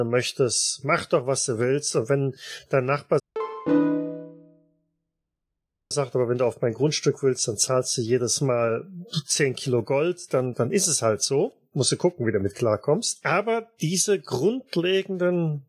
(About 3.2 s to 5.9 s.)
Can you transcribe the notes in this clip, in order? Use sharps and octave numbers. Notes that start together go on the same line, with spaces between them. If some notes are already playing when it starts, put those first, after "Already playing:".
A4 C6
E3 D4 B4 D#5